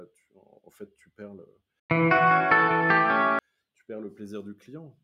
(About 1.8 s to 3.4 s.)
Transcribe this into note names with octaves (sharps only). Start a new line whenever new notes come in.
E3
E3 F#4
C#4
E3 A4
E3
A3 G4
C#4